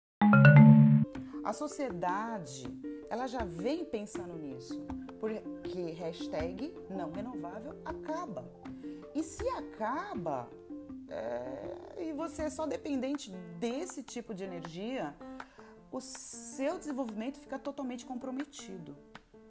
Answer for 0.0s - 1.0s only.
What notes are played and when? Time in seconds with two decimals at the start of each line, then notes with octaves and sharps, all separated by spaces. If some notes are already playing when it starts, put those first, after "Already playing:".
0.21 G#3
0.33 C#3
0.45 D3
0.56 A3